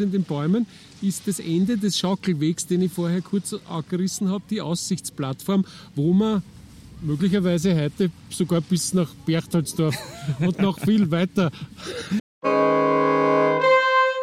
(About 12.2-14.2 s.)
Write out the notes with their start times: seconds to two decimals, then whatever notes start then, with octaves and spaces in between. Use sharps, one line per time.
12.42 D#3 G#3 C#4 B4 C5
13.60 C5